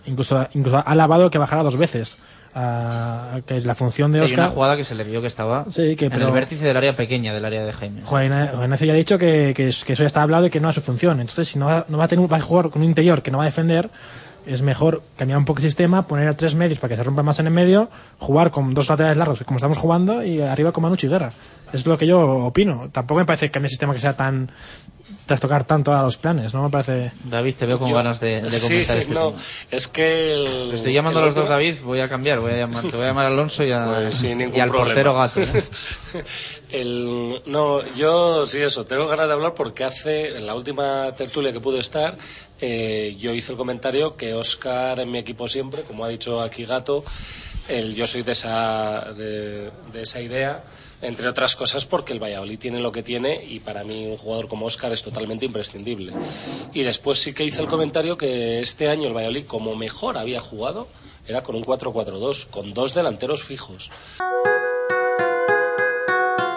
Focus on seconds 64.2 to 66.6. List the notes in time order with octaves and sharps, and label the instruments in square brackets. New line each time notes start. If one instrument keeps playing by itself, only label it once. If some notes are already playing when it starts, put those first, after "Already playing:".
Already playing: [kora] F#4
[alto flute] B4
[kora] G#4
[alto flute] B4
[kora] F#4
F4
G#4
G#4
F#4
F4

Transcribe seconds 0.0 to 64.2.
Incluso, incluso ha alabado que bajara dos veces. a- que la función de Sí, hay una Oscar. jugada que se le vio que estaba Sí, que, en pero- el vértice del área pequeña, del área de Jaime. Juan Igna- Juan Ignacio ya ha dicho que, que, es- que eso ya está hablado y que no es su función. Entonces, si no, va- no va, a tener, va a jugar con un interior que no va a defender, es mejor cambiar un poco el sistema, poner a tres medios para que se rompa más en el medio, jugar con dos laterales largos, como estamos jugando, y arriba con Manucci y Guerra. Es lo que yo opino. Tampoco me parece que cambie el sistema que sea tan. Tras tocar tanto a los planes, ¿no? Me parece. David, te veo con Yo- ganas de, de Sí, comentar este no, tema. es que el- Te estoy llamando a los dos otro- David, voy a cambiar, voy a llamar, te voy a llamar a Alonso y, a- Pues sin y al problema. portero gato. ¿eh? El- no, yo sí eso, tengo ganas de hablar porque hace, en la última tertulia que pude estar, eh, yo hice el comentario que Oscar en mi equipo siempre, como ha dicho aquí Gato, el, yo soy de esa, de, de esa idea, entre otras cosas porque el Valladolid tiene lo que tiene y para mí un jugador como Oscar es totalmente imprescindible. Y después sí que hice el comentario que este año el Valladolid como mejor había jugado era con un 4-4-2, con dos delanteros fijos.